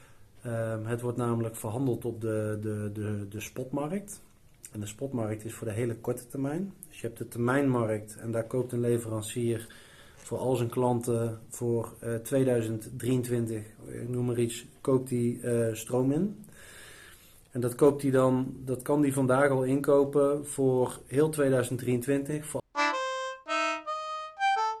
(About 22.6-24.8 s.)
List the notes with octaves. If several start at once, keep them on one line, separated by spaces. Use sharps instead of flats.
D4 E4
C5
D#4 E5
D#5
G5
A4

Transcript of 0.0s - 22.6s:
Um, het wordt namelijk verhandeld op de, de, de, de spotmarkt. En de spotmarkt is voor de hele korte termijn. Dus je hebt de termijnmarkt en daar koopt een leverancier voor al zijn klanten voor uh, 2023, ik noem maar iets, koopt hij uh, stroom in. En dat, koopt hij dan, dat kan hij vandaag al inkopen voor heel 2023 voor